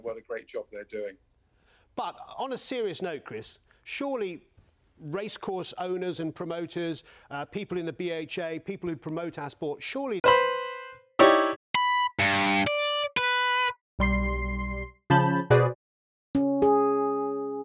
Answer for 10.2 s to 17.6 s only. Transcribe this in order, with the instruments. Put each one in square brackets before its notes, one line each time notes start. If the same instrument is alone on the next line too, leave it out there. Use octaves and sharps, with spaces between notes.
[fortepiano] B4 C5 B5
D#4 E4 G4 C#5 D5
[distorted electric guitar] B5
G2
D5
B4
[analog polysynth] B1 G3 C6 C7
C#3 F3 C#4 A5 B5 G6
B2 F#4 G#4 B4 C5 D5
[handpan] C#4
G#4